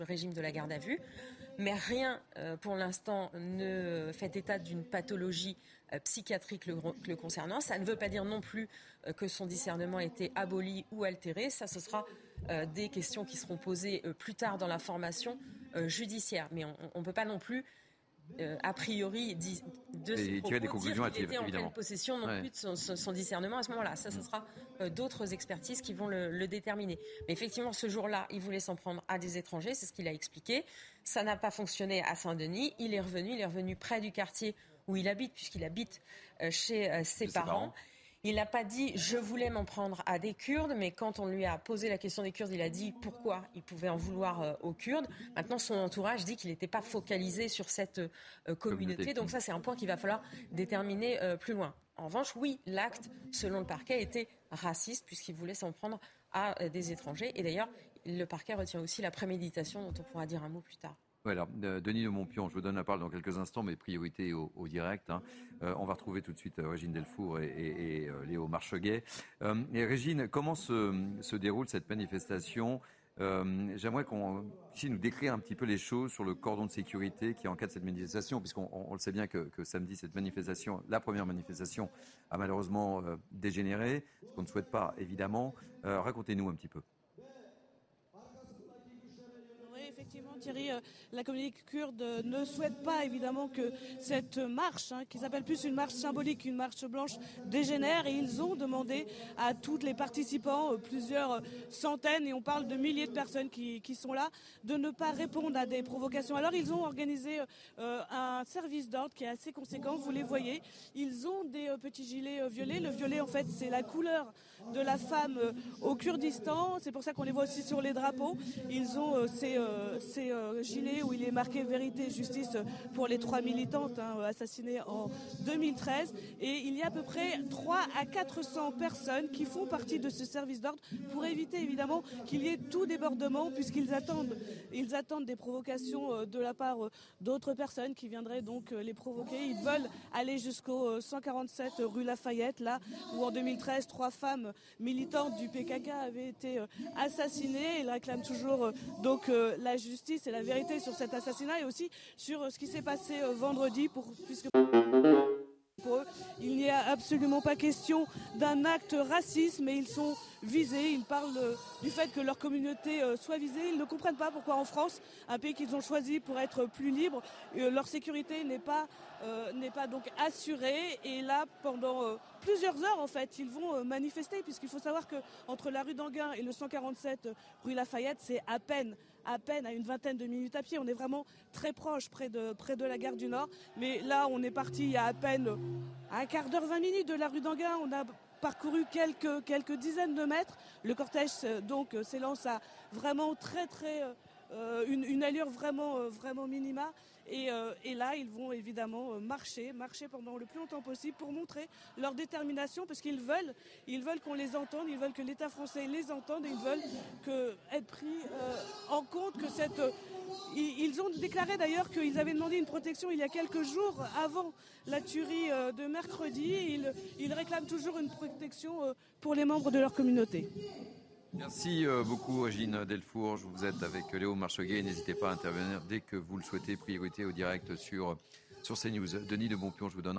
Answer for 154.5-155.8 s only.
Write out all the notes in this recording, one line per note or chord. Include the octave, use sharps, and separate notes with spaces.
C3
A#2
C3
D#3
C#3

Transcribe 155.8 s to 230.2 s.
pour eux, il n'y a absolument pas question d'un acte raciste, mais ils sont visés. Ils parlent euh, du fait que leur communauté soit visée. Ils ne comprennent pas pourquoi en France, un pays qu'ils ont choisi pour être plus libre, leur sécurité n'est pas, pas donc assurée. Et là, pendant plusieurs heures, en fait, ils vont manifester, puisqu'il faut savoir que entre la rue d'Anguin et le 147 rue Lafayette, c'est à peine à peine à une vingtaine de minutes à pied. On est vraiment très proche, près de, la gare du Nord. Mais là, on est parti il y a à peine un quart d'heure, vingt minutes de la rue d'Anguin. On a parcouru quelques, dizaines de mètres. Le cortège donc s'élance à vraiment très très euh, une, une, allure vraiment, euh, vraiment minima. Et, euh, et, là, ils vont évidemment marcher, marcher pendant le plus longtemps possible pour montrer leur détermination, parce qu'ils veulent, ils veulent qu'on les entende, ils veulent que l'État français les entende, et ils veulent que, être pris en compte que cette ils ont déclaré d'ailleurs qu'ils avaient demandé une protection il y a quelques jours avant la tuerie de mercredi. Ils, ils réclament toujours une protection pour les membres de leur communauté. Merci euh, beaucoup, Agine Delfourge. Vous êtes avec Léo Marcheguet. N'hésitez pas à intervenir dès que vous le souhaitez. Priorité au direct sur, sur CNews. Denis de Bonpion, je vous donne